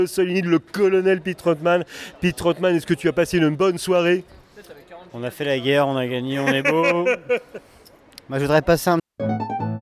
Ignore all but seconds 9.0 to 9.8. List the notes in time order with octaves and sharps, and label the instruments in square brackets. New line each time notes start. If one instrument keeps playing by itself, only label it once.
[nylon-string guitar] A2 E3 B3 C#5
F#5
A5
G5
A2 E3 B3 A5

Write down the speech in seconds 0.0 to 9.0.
seul unique, le colonel Pete Trotman. Pete Trotman, est-ce que tu as passé une bonne soirée? On a fait la guerre, on a gagné, on est beau. Moi, je voudrais passer un